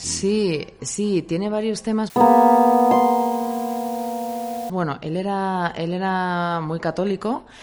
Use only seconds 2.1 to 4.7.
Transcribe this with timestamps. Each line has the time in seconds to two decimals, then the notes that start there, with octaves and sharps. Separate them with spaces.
2.16 A#3 B3
2.91 C6